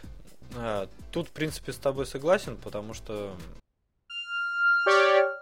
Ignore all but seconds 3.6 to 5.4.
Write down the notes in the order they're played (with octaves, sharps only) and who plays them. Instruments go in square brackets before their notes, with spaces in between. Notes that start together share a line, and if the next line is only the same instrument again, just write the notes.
[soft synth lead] F6
[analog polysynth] G4 C#5 D5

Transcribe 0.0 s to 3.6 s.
А, тут, в принципе, с тобой согласен, потому что